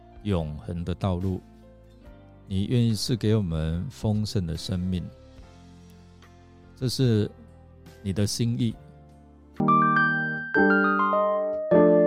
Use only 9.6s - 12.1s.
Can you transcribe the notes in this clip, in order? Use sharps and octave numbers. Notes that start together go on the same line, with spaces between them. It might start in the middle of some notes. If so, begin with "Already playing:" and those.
Already playing: D#3 G3 A#3
D6
G6
G6
G3 D4 A4 G6
F6
D#6
C6
D#5
F3 A3 D4 D5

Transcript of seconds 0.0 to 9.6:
永恒的道路，你愿意赐给我们丰盛的生命，这是。你的心意，